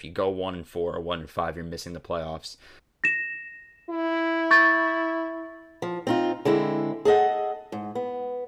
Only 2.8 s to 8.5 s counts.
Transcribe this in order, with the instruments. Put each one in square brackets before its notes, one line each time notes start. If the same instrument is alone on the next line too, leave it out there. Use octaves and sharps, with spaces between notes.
[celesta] A#6 E7
[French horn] E4
[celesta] C#6 G6 A6
[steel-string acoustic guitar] F3
C4 D#4 F4
D3 G#3 C4 E4
G#4 A4 D#5 F#5
G#2
B3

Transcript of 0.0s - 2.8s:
you go one and four or one and five, you're missing the playoffs.